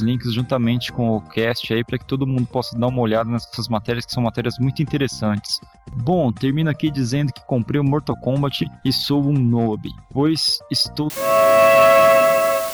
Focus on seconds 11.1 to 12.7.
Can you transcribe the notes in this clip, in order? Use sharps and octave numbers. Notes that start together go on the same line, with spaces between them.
C#5 E5